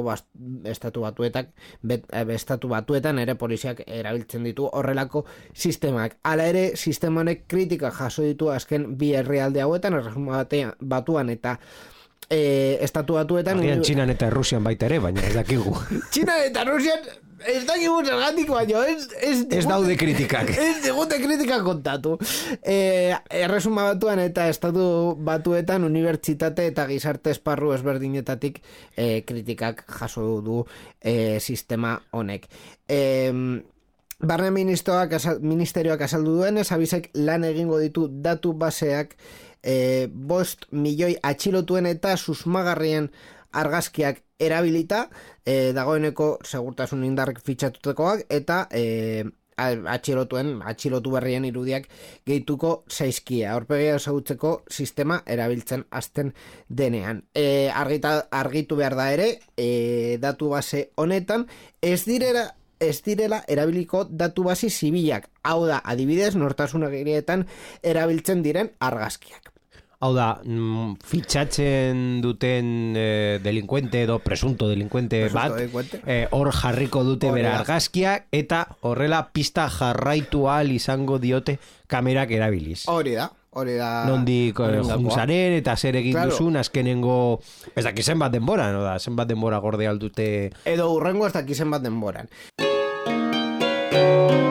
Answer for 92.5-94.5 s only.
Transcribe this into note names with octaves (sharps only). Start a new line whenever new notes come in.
G#4 C#5 A5
A#3 D#4
G5
B4 C#5 F5
D3 F#3 B4 G5
C4 D#4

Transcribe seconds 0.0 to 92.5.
bast, estatu batuetak bet, e, estatu batuetan ere poliziak erabiltzen ditu horrelako sistemak. Hala ere, sistema honek kritika jaso ditu azken bi herrialde hauetan, erresuma batean, batuan eta e, estatu batuetan Agian Txinan eta Rusian baita ere, baina ez dakigu. Txina eta Rusian ez dakigu zergatik baino ez, ez, Ez daude kritikak. ez digute kritikak kontatu e, erresuma batuan eta estatu batuetan unibertsitate eta gizarte esparru ezberdinetatik e, kritikak jaso du e, sistema honek e, Barne ministroak, azal- ministerioak azaldu duenez, abizek lan egingo ditu datu baseak e, bost milioi atxilotuen eta susmagarrien argazkiak erabilita, e, dagoeneko segurtasun indarrek fitxatutekoak, eta e, atxilotuen, atxilotu berrien irudiak gehituko zaizkia, aurpegia ezagutzeko sistema erabiltzen hasten denean. E, argita, argitu behar da ere, e, datu base honetan, ez direra ez direla erabiliko datu basi zibilak. Hau da, adibidez, nortasunagirietan erabiltzen diren argazkiak. Hau da, mm, fitxatzen duten eh, delinkuente edo presunto delinkuente Presunto bat, delinkuente. eh, hor jarriko dute bere da. argazkia eta horrela pista jarraitu ahal izango diote kamerak erabiliz. Hori da, hori da. Nondik eh, junzaren eta zer egin Claro. duzun azkenengo ez daki zenbat denbora, no da, zenbat denbora gorde aldute Edo urrengo ez dakizen bat denboran.